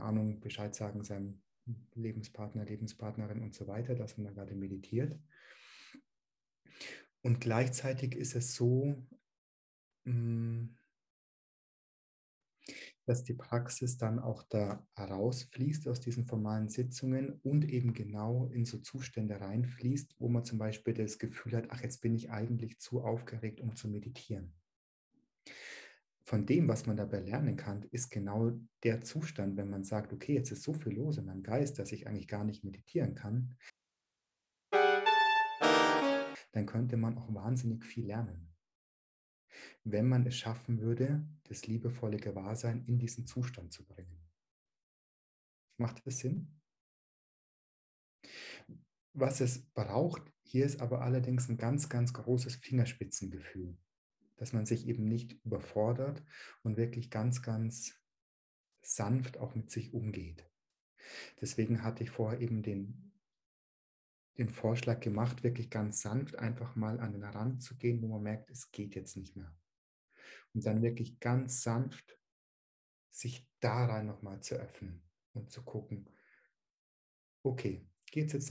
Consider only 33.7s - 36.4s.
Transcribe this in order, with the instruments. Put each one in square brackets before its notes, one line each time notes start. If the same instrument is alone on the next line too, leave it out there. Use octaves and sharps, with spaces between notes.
[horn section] G3 G#4 F#5
A5
D3 E3 A#3 D#4 G4 A#4
C#4